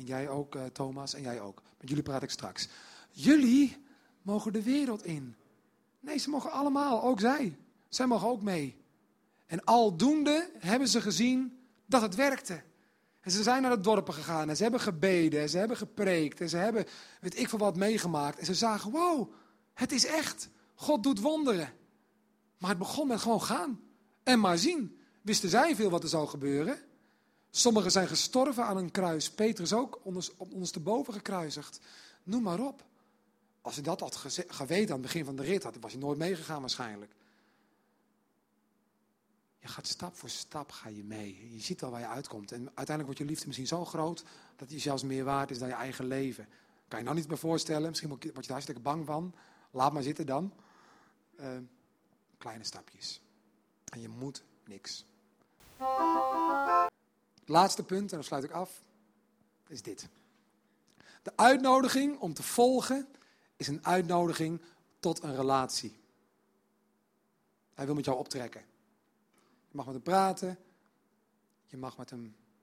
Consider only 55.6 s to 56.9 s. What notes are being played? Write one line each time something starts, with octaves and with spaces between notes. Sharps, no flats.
C4
E4 G4
C4
E4 G4
C#4
F4 A4 C5